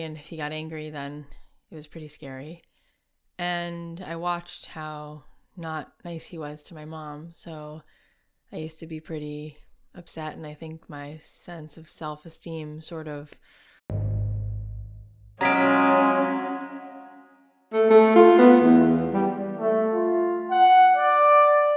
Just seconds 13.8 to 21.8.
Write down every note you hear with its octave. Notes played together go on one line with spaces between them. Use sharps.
G#1
F#3 G#3 C#4 F4 A#5 B6 D7
A3
A3
F4
B3
E2
G3
A3
F4
F#5
D5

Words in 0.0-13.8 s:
And if he got angry, then it was pretty scary. And I watched how not nice he was to my mom. So I used to be pretty upset. And I think my sense of self esteem sort of,